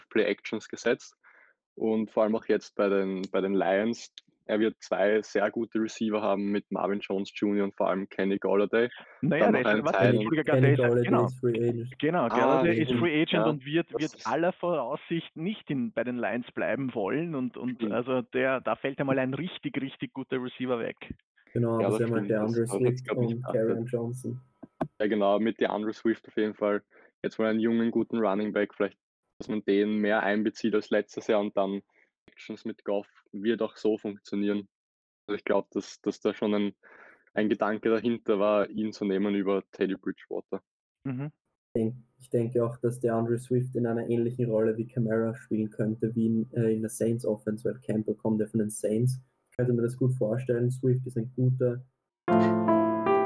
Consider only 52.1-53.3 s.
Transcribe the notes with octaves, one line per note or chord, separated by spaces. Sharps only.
A2 F3 F4
E4
G4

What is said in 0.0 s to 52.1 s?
auf Play Actions gesetzt. Und vor allem auch jetzt bei den, bei den Lions er wird zwei sehr gute Receiver haben mit Marvin Jones Jr. und vor allem Kenny Galladay. Naja, der ist, warte, Kenny Galladay genau, ist Free Agent. Genau, Galladay ah, ist Free Agent ja, und wird, wird aller Voraussicht nicht in, bei den Lions bleiben wollen und, und also der, da fällt einmal ein richtig, richtig guter Receiver weg. Genau, ja, das ist einmal der Andre Swift und Karen Johnson. Ja genau, mit der Andre Swift auf jeden Fall jetzt mal einen jungen, guten Running Back, vielleicht, dass man den mehr einbezieht als letztes Jahr und dann Actions mit Goff wird auch so funktionieren. Also ich glaube, dass, dass da schon ein, ein Gedanke dahinter war, ihn zu nehmen über Teddy Bridgewater. Mhm. Ich denke auch, dass der Andrew Swift in einer ähnlichen Rolle wie Camara spielen könnte, wie in, äh, in der Saints Offense, weil Campbell kommt ja von den Saints. Ich könnte mir das gut vorstellen. Swift ist ein guter